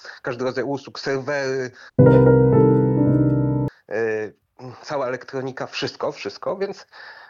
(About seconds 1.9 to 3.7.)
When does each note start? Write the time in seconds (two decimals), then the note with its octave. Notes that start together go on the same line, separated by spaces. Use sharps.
1.98 C2 C3 D#3 G3 B4
2.06 A#4
2.14 B4
2.26 A#4
2.53 C2 C3 D#3 G3 A4
2.97 D4
3.06 C2 C3 D#3 G3 D#4